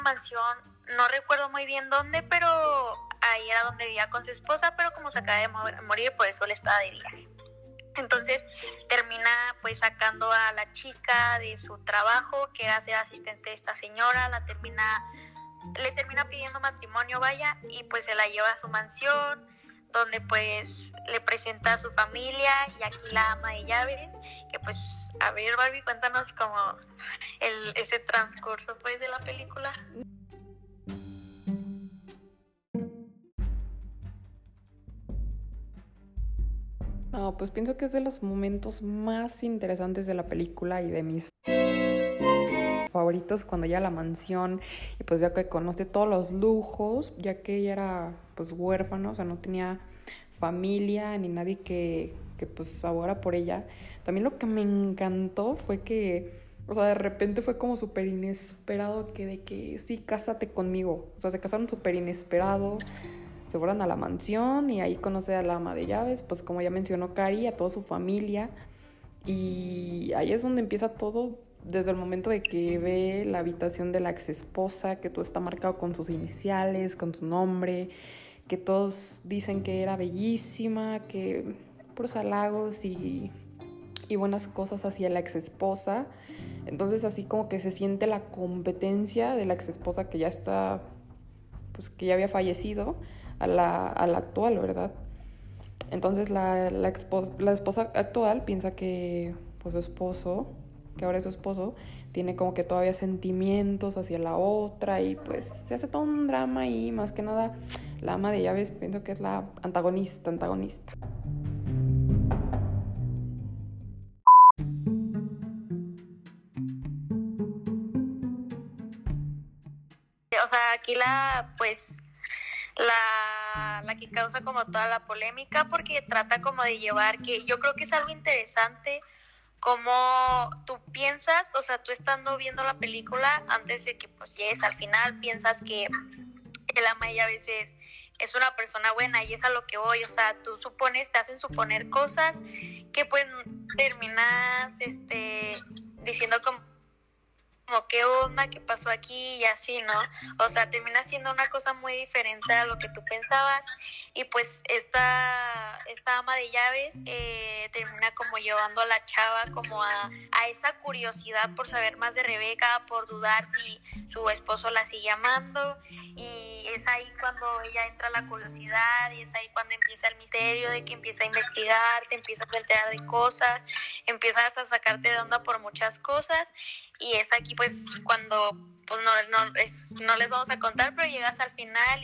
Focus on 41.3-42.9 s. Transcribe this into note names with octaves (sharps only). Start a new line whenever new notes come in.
B1 C5 C#5 E5
C#2 C5 A#5 C6
G#1 D#4 A4 C#7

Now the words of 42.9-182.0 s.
favoritos cuando ya la mansión y pues ya que conoce todos los lujos, ya que ella era pues huérfana, o sea, no tenía familia ni nadie que, que pues ahora por ella. También lo que me encantó fue que, o sea, de repente fue como súper inesperado que de que sí, cásate conmigo. O sea, se casaron súper inesperado se fueron a la mansión y ahí conoce a la ama de llaves, pues como ya mencionó Cari, a toda su familia. Y ahí es donde empieza todo, desde el momento de que ve la habitación de la ex esposa, que todo está marcado con sus iniciales, con su nombre, que todos dicen que era bellísima, que puros halagos y, y buenas cosas hacia la ex esposa. Entonces así como que se siente la competencia de la ex esposa que ya está, pues que ya había fallecido a la, actual, ¿verdad? Entonces la, la, esposa actual piensa que pues, su esposo, que ahora es su esposo, tiene como que todavía sentimientos hacia la otra y pues se hace todo un drama y más que nada la ama de llaves pienso que es la antagonista, antagonista. O sea, aquí la, pues, la, que causa como toda la polémica porque trata como de llevar que yo creo que es algo interesante como tú piensas, o sea, tú estando viendo la película antes de que pues llegues al final, piensas que el ama a veces es una persona buena y es a lo que voy, o sea, tú supones, te hacen suponer cosas que pues terminas este diciendo como como qué onda, qué pasó aquí y así, ¿no? O sea, termina siendo una cosa muy diferente a lo que tú pensabas. Y pues esta, esta ama de llaves eh, termina como llevando a la chava como a, a esa curiosidad por saber más de Rebeca, por dudar si su esposo la sigue amando. Y es ahí cuando ella entra la curiosidad y es ahí cuando empieza el misterio de que empieza a investigar, te empiezas a enterar de cosas, empiezas a sacarte de onda por muchas cosas y es aquí pues cuando pues no, no, es, no les vamos a contar, pero llegas al final